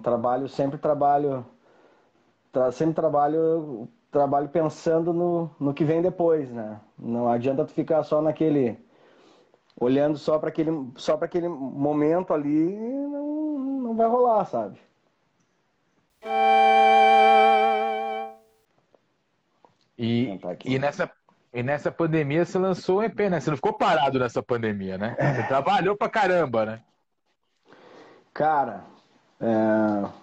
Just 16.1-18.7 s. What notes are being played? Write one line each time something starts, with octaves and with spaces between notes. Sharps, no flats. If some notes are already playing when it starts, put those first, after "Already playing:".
A3 G5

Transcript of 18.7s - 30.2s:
E, e nessa e nessa pandemia você lançou um EP, né? Você não ficou parado nessa pandemia, né? Você trabalhou pra caramba, né? Cara, é,